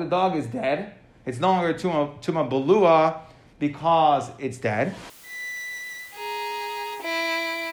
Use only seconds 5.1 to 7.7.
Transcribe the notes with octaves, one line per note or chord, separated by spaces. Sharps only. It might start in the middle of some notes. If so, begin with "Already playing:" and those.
B6
G#4 A#5
E4 D7